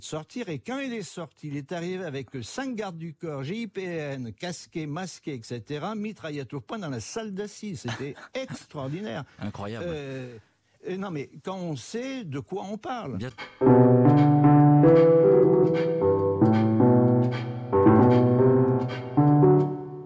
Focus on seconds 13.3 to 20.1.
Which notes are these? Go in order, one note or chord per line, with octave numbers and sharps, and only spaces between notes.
C3
B2
D3
D3
E3
G3
F#3
E3
F#3
E3
G2
A2
B2
G2
A2
B2
C3
D3
F#3